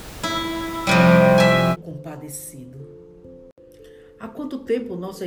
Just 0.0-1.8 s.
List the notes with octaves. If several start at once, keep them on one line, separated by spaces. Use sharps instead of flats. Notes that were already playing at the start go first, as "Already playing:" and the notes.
E4
F2 C3 G3
E5 G#5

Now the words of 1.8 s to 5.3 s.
compadecido. Há quanto tempo nossa